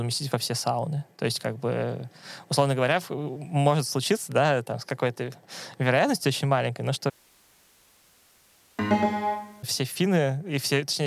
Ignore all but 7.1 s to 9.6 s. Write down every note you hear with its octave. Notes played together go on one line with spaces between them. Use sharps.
G#2
G#3
G#3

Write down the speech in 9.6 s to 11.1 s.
все финны, и все, точнее,